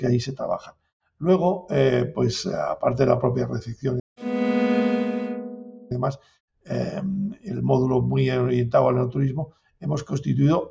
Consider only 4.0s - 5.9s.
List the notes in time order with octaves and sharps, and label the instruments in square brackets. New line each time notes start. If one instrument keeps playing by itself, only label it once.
[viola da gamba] G#3 A#3 B3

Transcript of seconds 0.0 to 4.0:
que ahí se trabajan. Luego, pues aparte de la propia recepción y